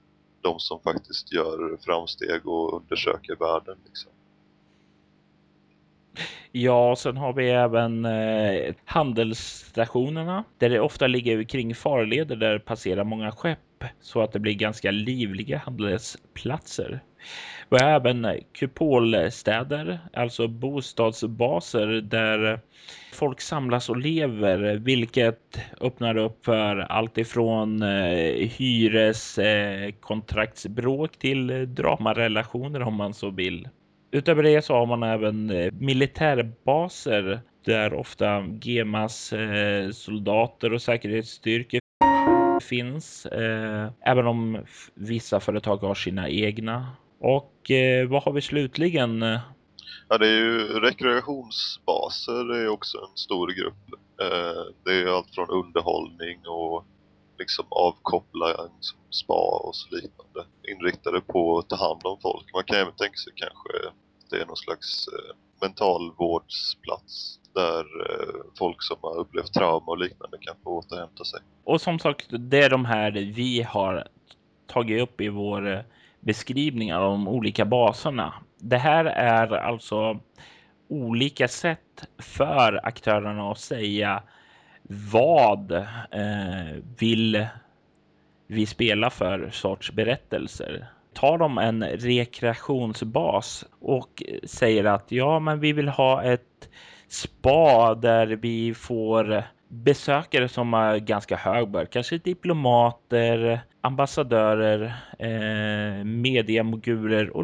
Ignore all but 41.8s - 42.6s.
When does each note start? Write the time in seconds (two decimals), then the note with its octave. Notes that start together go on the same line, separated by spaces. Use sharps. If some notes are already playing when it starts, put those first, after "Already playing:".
42.01 C#4 A#5
42.27 F4